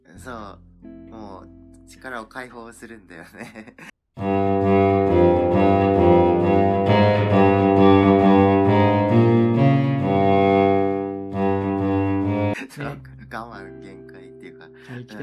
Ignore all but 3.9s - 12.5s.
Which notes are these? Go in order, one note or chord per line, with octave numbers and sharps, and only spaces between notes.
G2
G2
F2
G2
F2
G2
G#2
G2
G2
G2
G#2
A#2
C#3
G2
G2
G2
G#2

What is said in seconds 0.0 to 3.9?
そう。もう、力を解放するんだよね。